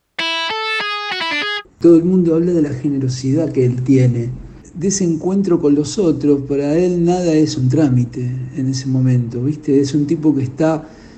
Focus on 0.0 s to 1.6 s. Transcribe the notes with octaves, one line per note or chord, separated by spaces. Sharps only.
E4
A4
G#4
F#4
E4
D4
G#4